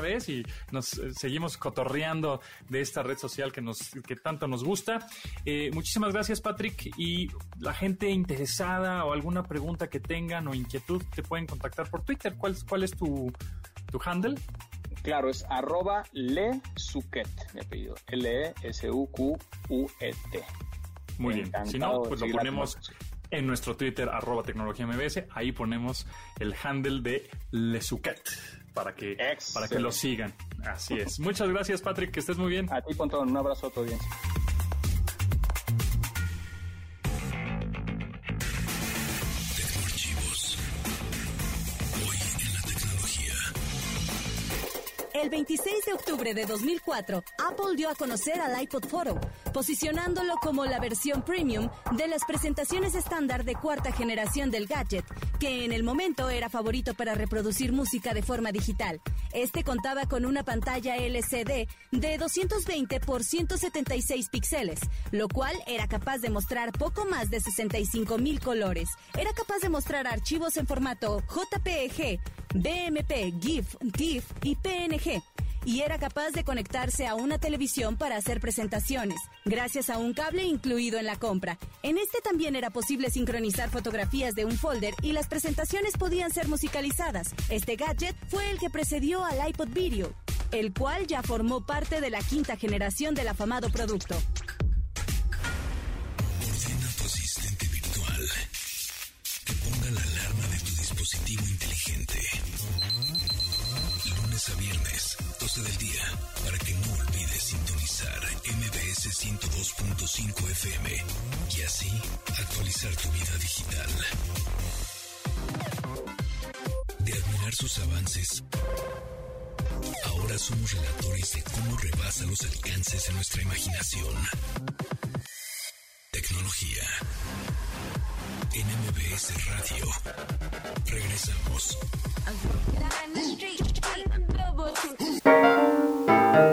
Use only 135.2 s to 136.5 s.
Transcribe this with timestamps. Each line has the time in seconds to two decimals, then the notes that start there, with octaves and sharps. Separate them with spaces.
135.26 C#4 G4 A#4 C#5 D#5 C#6
135.43 C4 F5
135.57 D4
136.08 A2 E4 G4 A4
136.34 D#3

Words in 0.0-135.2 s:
vez y nos eh, seguimos cotorreando de esta red social que nos tanto nos gusta. Eh, muchísimas gracias, Patrick. Y la gente interesada o alguna pregunta que tengan o inquietud te pueden contactar por Twitter. ¿Cuál, cuál es tu handle? Claro, es arroba lesuquet, mi apellido. L-E-S-U-Q-U-E-T. Muy bien. Si no, pues lo ponemos en nuestro Twitter, arroba tecnología MBS. Ahí ponemos el handle de lesuquet para que, para que lo sigan. Así es. Muchas gracias, Patrick. Que estés muy bien. A ti, Pontón. Un abrazo a tu audiencia. El 26 de octubre de 2004, Apple dio a conocer al iPod Photo, posicionándolo como la versión premium de las presentaciones estándar de cuarta generación del gadget, que en el momento era favorito para reproducir música de forma digital. Este contaba con una pantalla LCD de 220 por 176 píxeles, lo cual era capaz de mostrar poco más de 65 mil colores. Era capaz de mostrar archivos en formato JPG, BMP, GIF, TIFF y PNG y era capaz de conectarse a una televisión para hacer presentaciones, gracias a un cable incluido en la compra. En este también era posible sincronizar fotografías de un folder y las presentaciones podían ser musicalizadas. Este gadget fue el que precedió al iPod Video, el cual ya formó parte de la quinta generación del afamado producto. MBS 102.5 FM y así actualizar tu vida digital. De admirar sus avances, ahora somos relatores de cómo rebasa los alcances de nuestra imaginación. Tecnología. En MBS Radio. Regresamos.